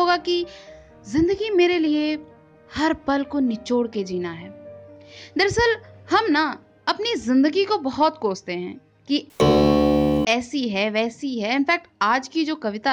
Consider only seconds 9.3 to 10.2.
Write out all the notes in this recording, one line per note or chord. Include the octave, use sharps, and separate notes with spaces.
D2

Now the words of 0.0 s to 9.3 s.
होगा कि ज़िंदगी मेरे लिए हर पल को निचोड़ के जीना है। दरअसल, हम ना अपनी ज़िंदगी को बहुत कोसते हैं कि